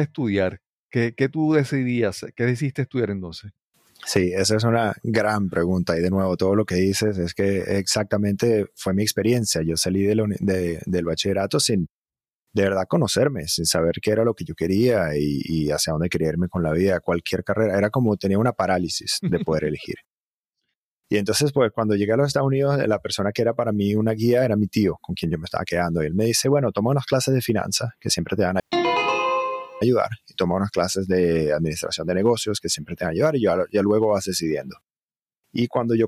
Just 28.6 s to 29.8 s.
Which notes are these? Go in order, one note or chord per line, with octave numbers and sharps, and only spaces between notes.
F4
B4
G#4
C5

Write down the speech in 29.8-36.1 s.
ayudar, y toma unas clases de administración de negocios, que siempre te van a ayudar, y ya, ya luego vas decidiendo. Y cuando yo